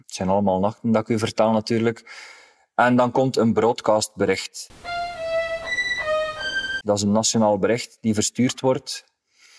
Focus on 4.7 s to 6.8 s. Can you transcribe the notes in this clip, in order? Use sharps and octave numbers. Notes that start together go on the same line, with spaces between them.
F5
E5
B6
D#5
G6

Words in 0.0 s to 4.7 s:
Het zijn allemaal nachten dat ik u vertel natuurlijk. En dan komt een broadcastbericht.